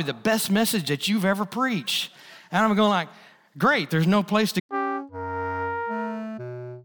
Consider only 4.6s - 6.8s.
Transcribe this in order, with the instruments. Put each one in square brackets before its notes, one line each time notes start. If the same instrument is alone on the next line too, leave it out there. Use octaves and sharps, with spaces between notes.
[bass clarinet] C#4 [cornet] G4
[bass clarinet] F#2 [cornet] A#4
[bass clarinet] A3
B2